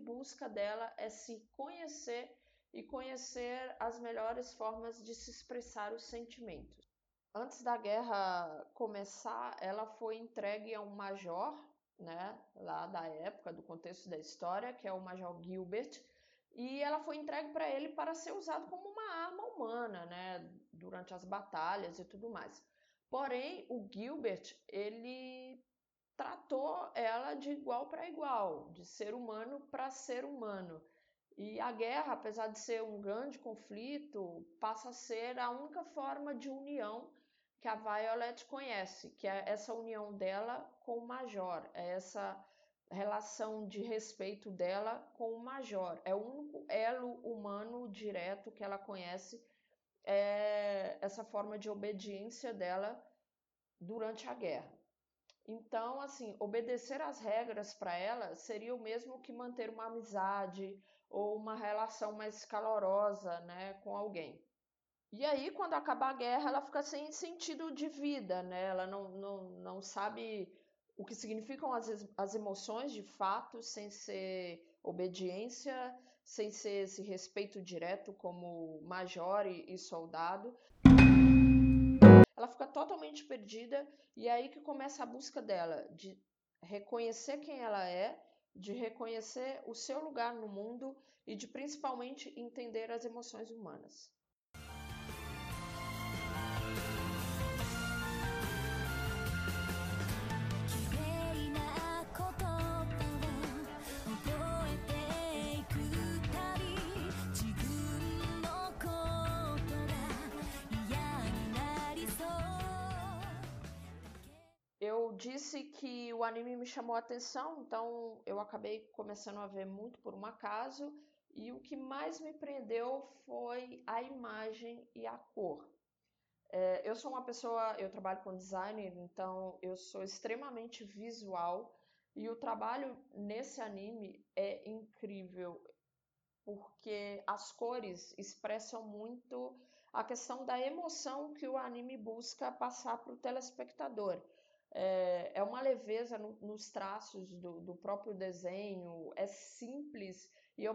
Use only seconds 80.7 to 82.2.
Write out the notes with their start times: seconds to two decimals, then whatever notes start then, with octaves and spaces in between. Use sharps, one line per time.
80.85 D#1 A1 C4
80.99 B1 B2 D3 D#7
82.02 G#2 F#3 G#3 A#3 B3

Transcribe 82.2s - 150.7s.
Ela fica totalmente perdida e é aí que começa a busca dela de reconhecer quem ela é, de reconhecer o seu lugar no mundo e de principalmente entender as emoções humanas. Eu disse que o anime me chamou a atenção, então eu acabei começando a ver muito por um acaso. E o que mais me prendeu foi a imagem e a cor. É, eu sou uma pessoa, eu trabalho com designer, então eu sou extremamente visual e o trabalho nesse anime é incrível porque as cores expressam muito a questão da emoção que o anime busca passar para o telespectador é, é uma leveza no, nos traços do, do, próprio desenho, é simples e ao